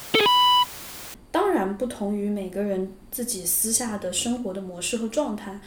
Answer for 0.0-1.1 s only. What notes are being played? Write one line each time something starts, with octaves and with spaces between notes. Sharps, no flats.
A4
G#4
B5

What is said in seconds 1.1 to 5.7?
当然不同于每个人自己私下的生活的模式和状态。